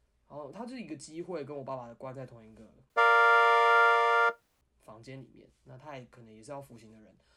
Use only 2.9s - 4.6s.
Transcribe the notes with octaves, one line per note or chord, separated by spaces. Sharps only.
A#4 D5 F5